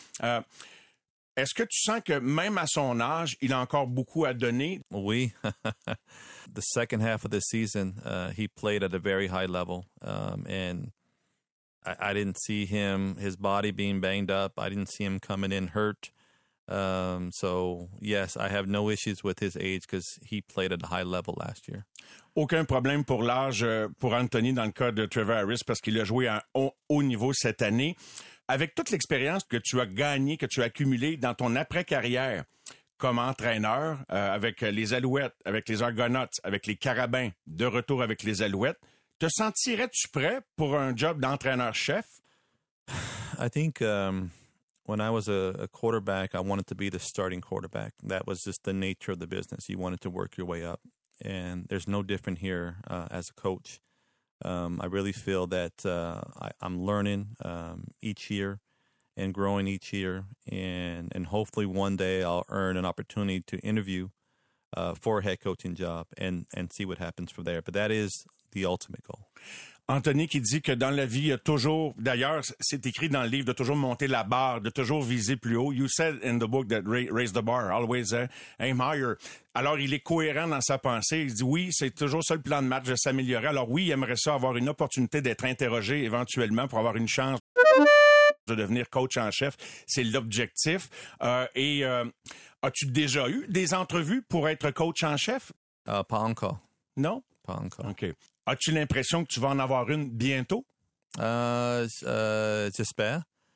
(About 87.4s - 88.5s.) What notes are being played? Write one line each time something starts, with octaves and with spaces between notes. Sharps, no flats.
B4
D#5
C5
D4
D5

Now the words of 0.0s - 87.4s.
Euh, est-ce que tu sens que même à son âge, il a encore beaucoup à donner? Oui. the second half of the season, uh, he played at a very high level, um, and I, I didn't see him, his body being banged up. I didn't see him coming in hurt. Um, so yes, I have no issues with his age because he played at a high level last year. Aucun problème pour l'âge euh, pour Anthony dans le cas de Trevor Harris parce qu'il a joué à haut, haut niveau cette année. Avec toute l'expérience que tu as gagnée, que tu as accumulée dans ton après-carrière comme entraîneur euh, avec les Alouettes, avec les Argonauts, avec les Carabins, de retour avec les Alouettes, te sentirais-tu prêt pour un job d'entraîneur-chef? I think um, when I was a, a, quarterback, I wanted to be the starting quarterback. That was just the nature of the business. You wanted to work your way up. And there's no different here uh, as a coach. Um, I really feel that uh, I, am learning um, each year and growing each year. And, and hopefully one day I'll earn an opportunity to interview uh, for a head coaching job and, and see what happens from there. But that is the ultimate goal. Anthony qui dit que dans la vie, il y a toujours, d'ailleurs, c'est écrit dans le livre, de toujours monter la barre, de toujours viser plus haut. You said in the book that raise the bar, always aim higher. Alors, il est cohérent dans sa pensée. Il dit oui, c'est toujours ça le plan de match de s'améliorer. Alors oui, il aimerait ça avoir une opportunité d'être interrogé éventuellement pour avoir une chance